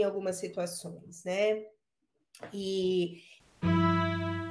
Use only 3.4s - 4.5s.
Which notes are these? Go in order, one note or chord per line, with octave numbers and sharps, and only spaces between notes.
G2 F3 E4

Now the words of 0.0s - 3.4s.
algumas situações, né? E,